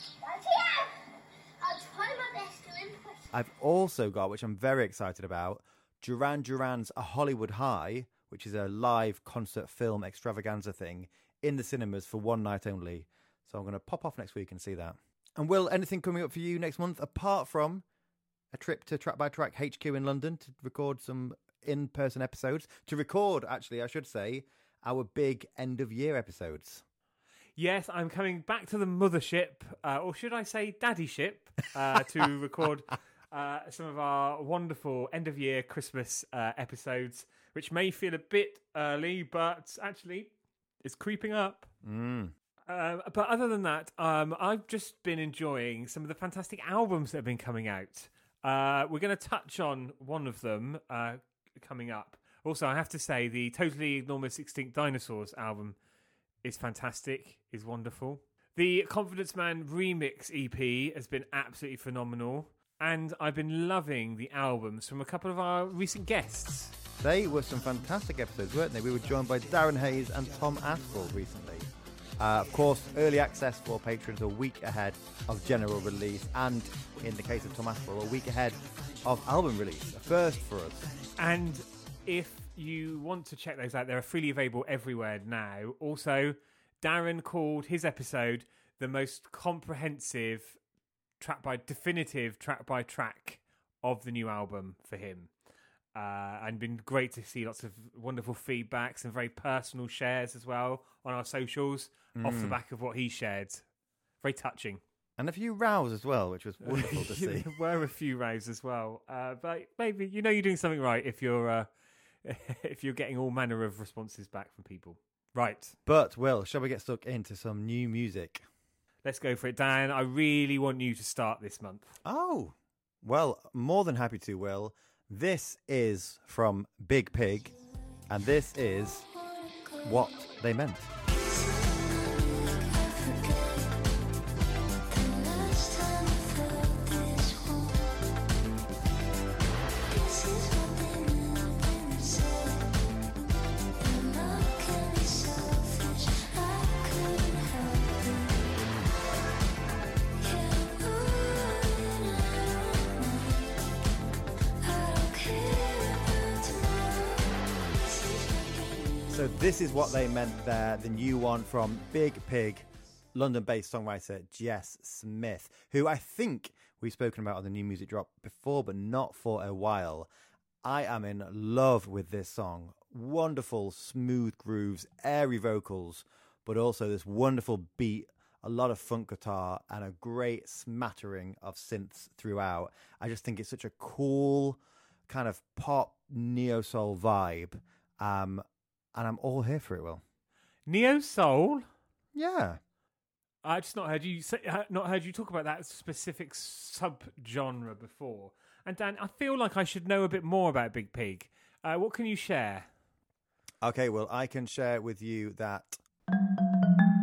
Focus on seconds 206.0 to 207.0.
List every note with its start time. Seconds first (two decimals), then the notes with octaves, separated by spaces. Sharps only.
206.08 F#3
206.13 G3
206.38 F#3
206.53 F#3
206.63 F3
206.79 G#3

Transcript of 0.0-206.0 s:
Right here. I'll try my best to impress. I've also got, which I'm very excited about, Duran Duran's A Hollywood High, which is a live concert film extravaganza thing, in the cinemas for one night only. So I'm going to pop off next week and see that. And will anything coming up for you next month apart from a trip to Track by Track HQ in London to record some in person episodes? To record, actually, I should say, our big end of year episodes. Yes, I'm coming back to the mothership, uh, or should I say daddy ship, uh, to record uh, some of our wonderful end of year Christmas uh, episodes, which may feel a bit early, but actually it's creeping up. Mm. Um, but other than that, um, I've just been enjoying some of the fantastic albums that have been coming out. Uh, we're going to touch on one of them uh, coming up. Also, I have to say the Totally Enormous Extinct Dinosaurs album is fantastic, is wonderful. The Confidence Man remix EP has been absolutely phenomenal, and I've been loving the albums from a couple of our recent guests. They were some fantastic episodes, weren't they? We were joined by Darren Hayes and Tom Aspaul recently. Uh, of course, early access for patrons a week ahead of general release, and in the case of Tom Aspaul, a week ahead of album release. A first for us. And if you want to check those out, they're freely available everywhere now. Also, Darren called his episode the most comprehensive track by definitive track by track of the new album for him. Uh, and been great to see lots of wonderful feedbacks and very personal shares as well on our socials off the back of what he shared. Very touching. And a few rows as well, which was wonderful to see. there were a few rows as well, uh, but maybe you know you're doing something right if you're uh, if you're getting all manner of responses back from people. Right, But, Will, shall we get stuck into some new music? let's go for it, Dan. I really want you to start this month. Oh, well, more than happy to, Will. This is from Big Pig, and this is what they meant. This is what they meant there, the new one from Big Pig, London-based songwriter Jess Smith, who I think we've spoken about on the new music drop before, but not for a while. I am in love with this song. Wonderful, smooth grooves, airy vocals, but also this wonderful beat, a lot of funk guitar, and a great smattering of synths throughout. I just think it's such a cool kind of pop neo soul vibe. Um, and I'm all here for it, Will. Neo Soul. Yeah. I just not heard you say, uh, not heard you talk about that specific sub genre before. And Dan, I feel like I should know a bit more about Big Pig. Uh, what can you share? Okay, well, I can share with you that